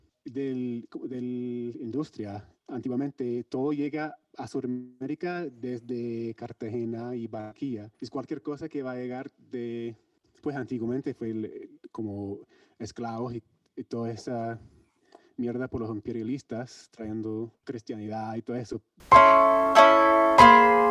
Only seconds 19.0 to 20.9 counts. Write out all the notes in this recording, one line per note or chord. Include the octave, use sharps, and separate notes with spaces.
C#4 E4 A4 C6
C#4 E4 A4
A#3 D#4 G#4 C5 B5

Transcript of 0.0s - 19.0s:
del, del industria. Antiguamente todo llega a Sudamérica desde Cartagena y Barranquilla. Es cualquier cosa que va a llegar de pues antiguamente fue como esclavos y, toda esa mierda por los imperialistas, trayendo cristianidad y todo eso,